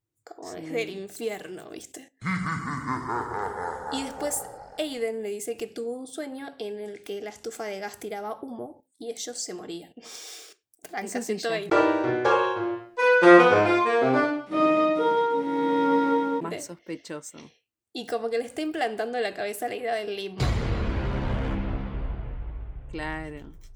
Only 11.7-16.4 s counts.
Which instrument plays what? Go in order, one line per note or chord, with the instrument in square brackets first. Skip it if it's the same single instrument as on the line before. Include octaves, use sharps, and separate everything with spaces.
[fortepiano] D#4 E4 G4 A#4 B4 D5
B2
F#4 A#4 C5 C#5 G#5 D6
A#2
[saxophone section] B4
F3
B3
G#2
F4
A#3
C3
D4
[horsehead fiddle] D#4 D#5
A#4
C#4 A#4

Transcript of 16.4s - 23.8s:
más sospechoso. Y como que le está implantando en la cabeza la idea del limbo. Claro.